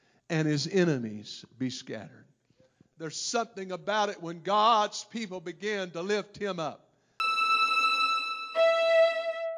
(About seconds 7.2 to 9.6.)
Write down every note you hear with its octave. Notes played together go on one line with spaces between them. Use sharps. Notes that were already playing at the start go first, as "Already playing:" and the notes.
Already playing: E6
E5